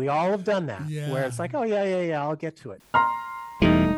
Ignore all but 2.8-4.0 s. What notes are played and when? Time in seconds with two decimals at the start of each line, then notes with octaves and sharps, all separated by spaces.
2.94 A#5 C6 F6
3.62 E1 E2 E3 G3 A3 D#4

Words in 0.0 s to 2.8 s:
We all have done that yeah. where it's like, oh, yeah, yeah, yeah, I'll get to it.